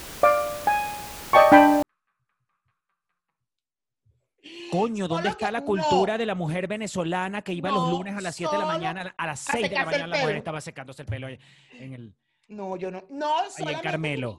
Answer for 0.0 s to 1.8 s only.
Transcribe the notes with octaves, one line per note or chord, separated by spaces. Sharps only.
D5 F5 D6
G#5
D5 D#5 G5 A5 C#6
D4 G5 A5 B5